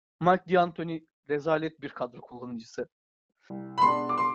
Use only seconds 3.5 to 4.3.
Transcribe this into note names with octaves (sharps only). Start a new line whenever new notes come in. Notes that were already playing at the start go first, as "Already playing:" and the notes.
Already playing: C2
B5
B2 G#3 D4 C6
D6
C6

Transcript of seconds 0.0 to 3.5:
Mike D'Antoni rezalet bir kadro kullanıcısı.